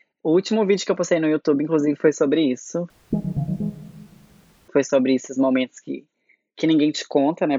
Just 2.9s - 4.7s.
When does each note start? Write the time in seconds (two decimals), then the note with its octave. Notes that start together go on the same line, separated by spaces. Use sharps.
3.12 E3 G#3
3.24 D#3 F#3
3.36 C#3 E3
3.48 D#3 F#3
3.60 E3 G#3